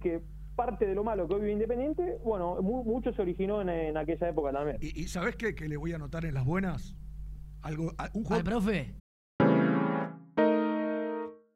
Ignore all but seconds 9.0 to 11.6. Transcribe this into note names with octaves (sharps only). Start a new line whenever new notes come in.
C#3 E3 G3 A3 C4 C#4
A3 D#4 A#4 D#5